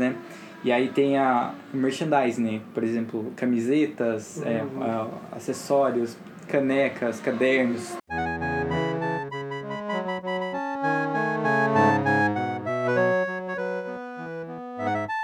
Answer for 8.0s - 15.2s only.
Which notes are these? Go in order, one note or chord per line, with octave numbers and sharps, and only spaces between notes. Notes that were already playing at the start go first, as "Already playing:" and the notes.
E2 G#5
F#5
G#5
C#3 G#5
E3 B5
C#3 A5
C#3 B5
B5
G#3
B5
F#3 B5
B5
F#3 B5
B5
C#4 A5
D#3 G#5
A3 G#5
C#3 G#5
G#2 A5
G#2 G#5
B2 F#5
B2 E5
B4
F#3 C#5
F#3
C#5
F#3 B4
B3
E3
B3
G#2 E5
F#5
E5
A5